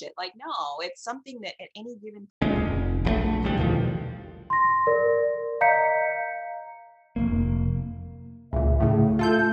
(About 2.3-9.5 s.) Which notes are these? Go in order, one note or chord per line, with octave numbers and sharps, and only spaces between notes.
D2 A#2 G#3 C#4
F1
A#1 F3 A3
D#1 A1 D2 G3
E2 B2 D#3 F3
C6 A#6
A#4 D5
D#5 F5 A#5 G6 B6 C#7
F1 D#2 A#3
C#2 A#2 E5
A2 C#3 A3
F4 A4 G6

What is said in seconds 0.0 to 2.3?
it. Like no, it's something that at any given